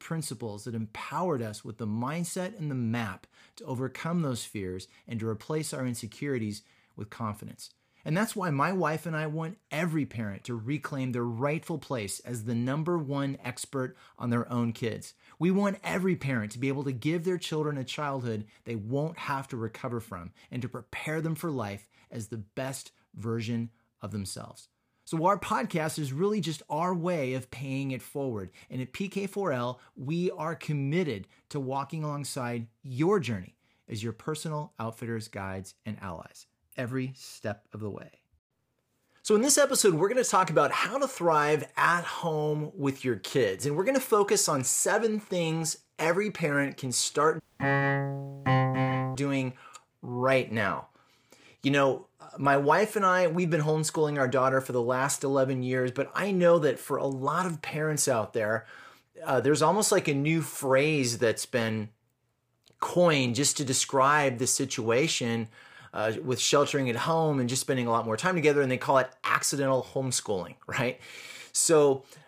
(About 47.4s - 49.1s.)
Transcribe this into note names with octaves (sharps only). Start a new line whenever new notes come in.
C#3
C3
C3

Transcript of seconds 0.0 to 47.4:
principles that empowered us with the mindset and the map to overcome those fears and to replace our insecurities with confidence. And that's why my wife and I want every parent to reclaim their rightful place as the number one expert on their own kids. We want every parent to be able to give their children a childhood they won't have to recover from and to prepare them for life as the best version of themselves. So, our podcast is really just our way of paying it forward. And at PK4L, we are committed to walking alongside your journey as your personal outfitters, guides, and allies every step of the way. So, in this episode, we're going to talk about how to thrive at home with your kids. And we're going to focus on seven things every parent can start